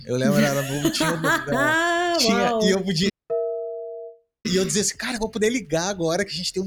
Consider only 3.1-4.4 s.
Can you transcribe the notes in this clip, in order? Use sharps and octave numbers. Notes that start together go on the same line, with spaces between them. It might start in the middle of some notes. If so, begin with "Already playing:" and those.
A#4 E5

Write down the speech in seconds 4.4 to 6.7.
E eu dizia assim, cara, eu vou poder ligar agora que a gente tem um